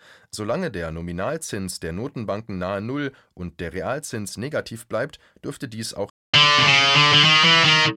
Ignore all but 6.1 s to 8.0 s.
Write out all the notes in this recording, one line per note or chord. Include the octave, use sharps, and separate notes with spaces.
D3
C3
C#3
D3
D3
D#3
E3
D#3